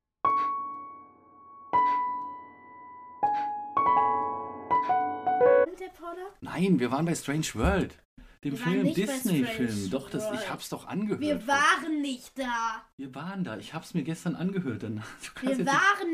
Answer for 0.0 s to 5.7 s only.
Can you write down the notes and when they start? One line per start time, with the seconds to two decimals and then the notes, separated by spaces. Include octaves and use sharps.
0.25 C#6
1.73 B5
3.23 G#5
3.77 C#6
3.86 B5
3.97 G#5
4.71 B5
4.89 F#5
5.27 F#5
5.41 B4
5.46 C#5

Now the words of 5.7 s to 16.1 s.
mit der Paula. Nein, wir waren bei Strange World. Dem Wir Film, Disney-Film. Doch, das, ich hab's doch angehört. Wir waren nicht da. wir waren da. Ich hab's mir gestern angehört. Dann, Wir waren